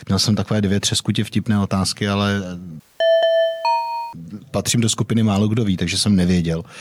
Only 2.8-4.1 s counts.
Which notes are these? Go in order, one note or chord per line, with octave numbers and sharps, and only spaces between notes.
E5
E5
A#5